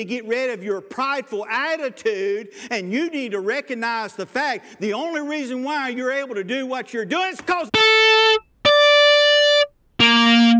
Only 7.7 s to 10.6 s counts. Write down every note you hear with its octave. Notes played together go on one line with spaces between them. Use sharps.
A4
D5
A#3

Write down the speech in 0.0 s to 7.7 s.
get rid of your prideful attitude and you need to recognize the fact the only reason why you're able to do what you're doing is because